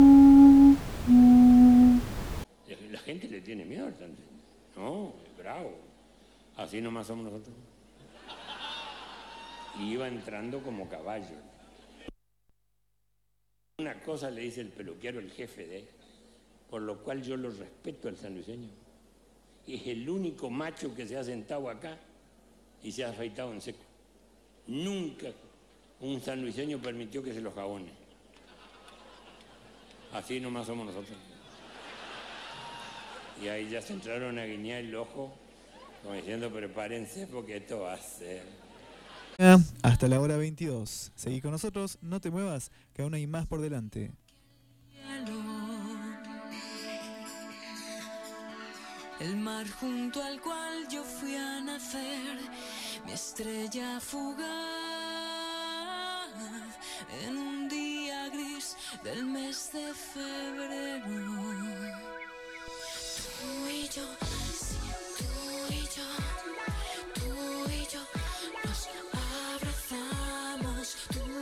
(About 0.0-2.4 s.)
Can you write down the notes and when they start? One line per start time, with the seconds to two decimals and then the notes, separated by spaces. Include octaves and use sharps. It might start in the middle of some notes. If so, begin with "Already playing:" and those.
Already playing: C#4
1.07 B3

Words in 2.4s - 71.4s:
La- gente le tiene miedo al sanluiseño. No, es bravo. Así nomás somos nosotros. Y iba entrando como caballo. Una cosa le dice el peluquero, el jefe de por lo cual yo lo respeto al sanluiseño. Es el único macho que se ha sentado acá y se ha afeitado en seco. Nunca un sanluiseño permitió que se los jabone. Así nomás somos nosotros. Y ahí ya se entraron a guiñar el ojo, como diciendo, prepárense porque esto va a ser. Hasta la hora 22. Seguí con nosotros, no te muevas, que aún hay más por delante. El mar junto al cual yo fui a nacer, mi estrella fugaz, en un día gris del mes de febrero. Tú y yo, sí, tú y yo, tú y yo, nos abrazamos, tú